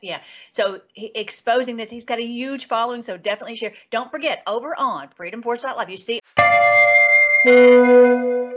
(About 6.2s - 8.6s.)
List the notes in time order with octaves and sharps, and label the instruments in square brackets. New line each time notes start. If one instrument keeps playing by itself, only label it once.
[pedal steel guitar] D5 F5 D6 [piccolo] C7
[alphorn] B3 [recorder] B4